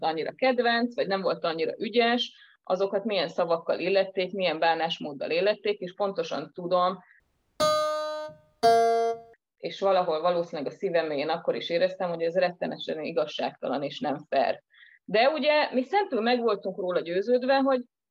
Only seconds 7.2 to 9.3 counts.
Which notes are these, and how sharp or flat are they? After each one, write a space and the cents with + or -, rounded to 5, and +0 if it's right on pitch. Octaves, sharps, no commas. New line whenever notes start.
D#4 -30
A#3 -25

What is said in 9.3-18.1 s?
és valahol valószínűleg a szívem én akkor is éreztem, hogy ez rettenesen igazságtalan és nem fair. De ugye mi szentül meg voltunk róla győződve, hogy